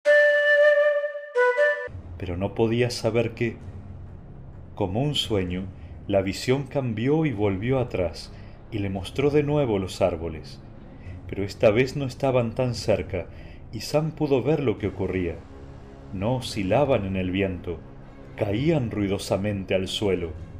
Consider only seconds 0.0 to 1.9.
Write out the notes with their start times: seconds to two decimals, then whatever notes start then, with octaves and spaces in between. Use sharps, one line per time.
0.06 D5
1.35 B4
1.57 D5